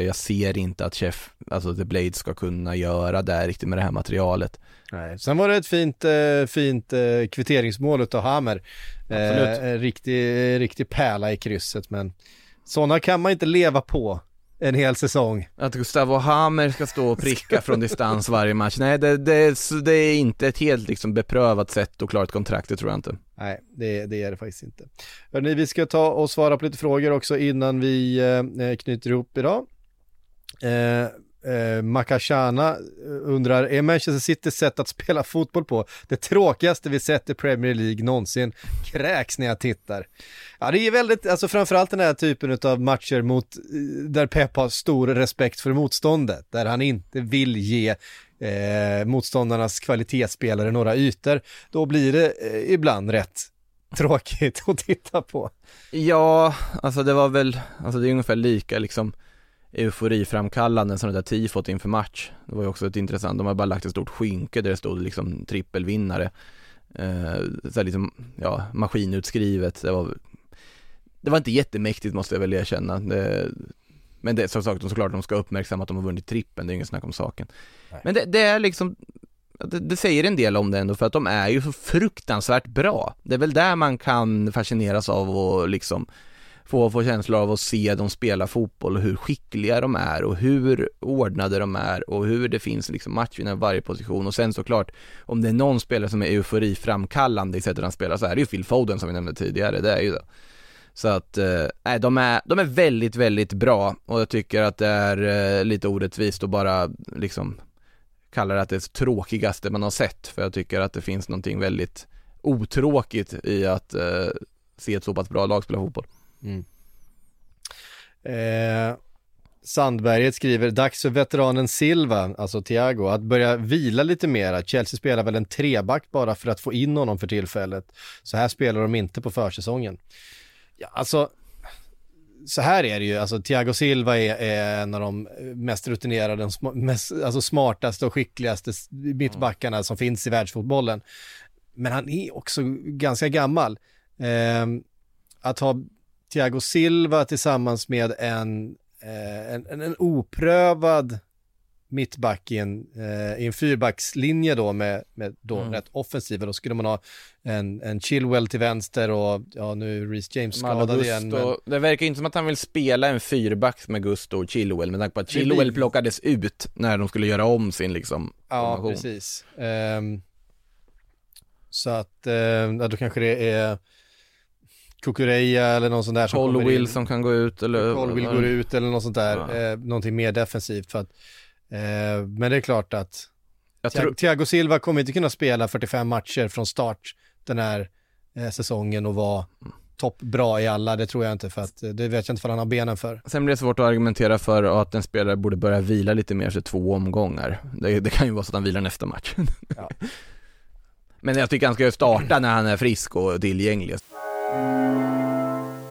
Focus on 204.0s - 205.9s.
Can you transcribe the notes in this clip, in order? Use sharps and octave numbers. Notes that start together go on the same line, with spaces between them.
D#4 G#4 C#5 F#5
C3
E4 A4 C5 E5